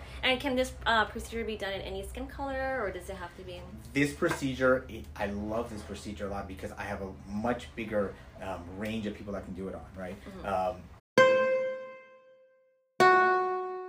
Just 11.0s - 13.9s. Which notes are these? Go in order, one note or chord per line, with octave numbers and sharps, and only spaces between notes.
C5
F#4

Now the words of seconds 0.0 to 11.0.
And can this uh, procedure be done in any skin color, or does it have to be? this procedure it, i love this procedure a lot because i have a much bigger um, range of people that can do it on right Mhm. um,